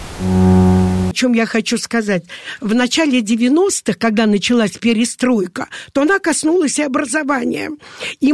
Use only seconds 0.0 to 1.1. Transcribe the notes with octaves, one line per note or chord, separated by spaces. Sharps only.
F#2